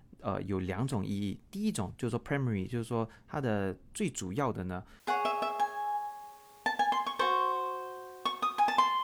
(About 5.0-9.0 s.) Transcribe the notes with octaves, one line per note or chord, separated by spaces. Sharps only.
G#4 C#5 F#5
E5
E5
G#5
A5
G#5
C6
C#6
F#4 A4 C5 C#6
C#6
D#6
G#5
A5
C6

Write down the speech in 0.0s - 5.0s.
呃有两种意义。第一种就是说 primary，就是说它的最主要的呢